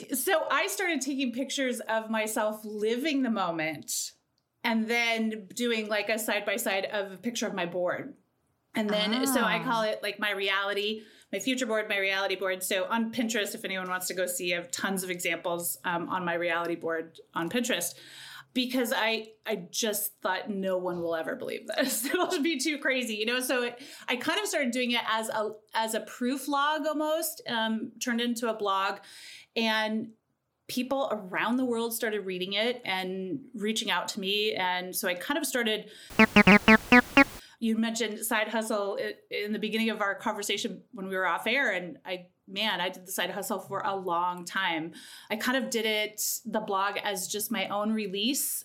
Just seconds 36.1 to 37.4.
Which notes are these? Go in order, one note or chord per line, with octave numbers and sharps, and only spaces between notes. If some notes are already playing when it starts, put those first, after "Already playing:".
A3
G#3
F#3
G#3
A3
B3
C#4